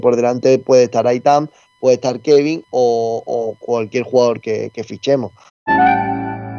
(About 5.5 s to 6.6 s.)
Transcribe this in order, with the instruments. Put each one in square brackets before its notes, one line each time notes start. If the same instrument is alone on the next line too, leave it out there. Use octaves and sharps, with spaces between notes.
[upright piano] A1 A2 G3 C#4 E4 [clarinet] A5
[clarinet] F#5
G5